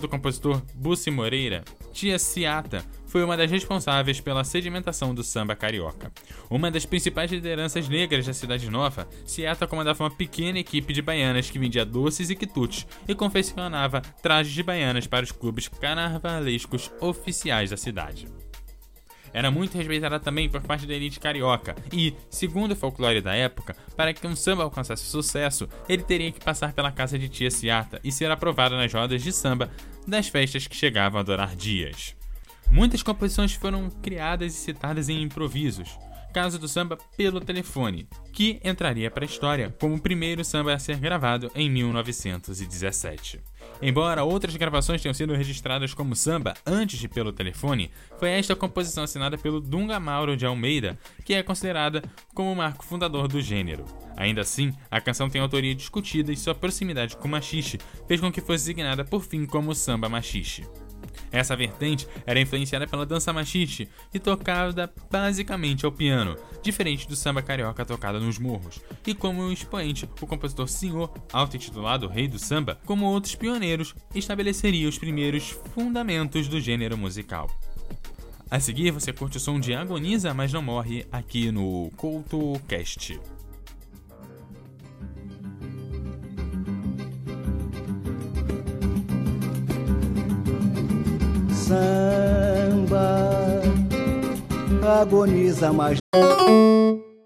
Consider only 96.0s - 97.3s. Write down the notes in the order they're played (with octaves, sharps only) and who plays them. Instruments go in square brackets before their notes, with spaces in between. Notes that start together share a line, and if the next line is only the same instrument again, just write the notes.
[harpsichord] F#3
C#4
G4
F#4
A3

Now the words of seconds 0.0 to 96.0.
do compositor Bussi Moreira, Tia Ciata, foi uma das responsáveis pela sedimentação do samba carioca. Uma das principais lideranças negras da Cidade Nova, Ciata comandava uma pequena equipe de baianas que vendia doces e quitutes e confeccionava trajes de baianas para os clubes carnavalescos oficiais da cidade era muito respeitada também por parte da elite carioca, e, segundo o folclore da época, para que um samba alcançasse sucesso, ele teria que passar pela casa de tia Ciata e ser aprovado nas rodas de samba das festas que chegavam a durar dias. Muitas composições foram criadas e citadas em improvisos, caso do samba pelo telefone, que entraria para a história como o primeiro samba a ser gravado em 1917. Embora outras gravações tenham sido registradas como samba antes de pelo telefone, foi esta composição assinada pelo Dunga Mauro de Almeida que é considerada como o marco fundador do gênero. Ainda assim, a canção tem autoria discutida e sua proximidade com o machixe fez com que fosse designada por fim como samba machixe. Essa vertente era influenciada pela dança machiste e tocada basicamente ao piano, diferente do samba carioca tocado nos morros. E como um expoente, o compositor Senhor, auto-intitulado Rei do Samba, como outros pioneiros, estabeleceria os primeiros fundamentos do gênero musical. A seguir, você curte o som de Agoniza, mas não morre aqui no CoutoCast. Samba agoniza, mas